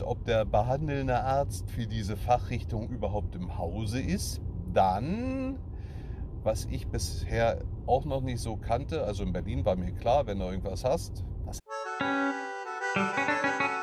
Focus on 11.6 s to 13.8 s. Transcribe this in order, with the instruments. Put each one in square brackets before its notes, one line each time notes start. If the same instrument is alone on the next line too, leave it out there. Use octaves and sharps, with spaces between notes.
[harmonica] A4 C#5
F#4 A4
[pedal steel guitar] C#4 [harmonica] G4 B4
[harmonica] F#4 A4
G4 B4
[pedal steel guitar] G3 [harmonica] F#4 A4
[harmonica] G4 B4
[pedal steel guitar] C#4
[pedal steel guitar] D4 [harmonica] A4 C#5
[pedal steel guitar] C#4 [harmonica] G4 B4
[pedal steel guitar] C#4 [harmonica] F#4 A4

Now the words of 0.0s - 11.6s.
ob der behandelnde Arzt für diese Fachrichtung überhaupt im Hause ist. Dann, was ich bisher auch noch nicht so kannte, also in Berlin war mir klar, wenn du irgendwas hast, was